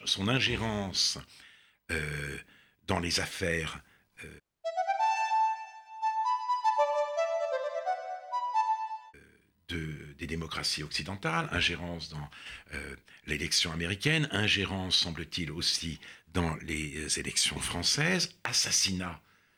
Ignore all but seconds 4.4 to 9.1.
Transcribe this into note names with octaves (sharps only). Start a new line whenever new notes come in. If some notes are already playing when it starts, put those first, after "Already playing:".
E5
F#5
G5
A5
A5
B5
B5
A5
D5
D5
E5
D5
C5
D5
E5
F#5
B5
A5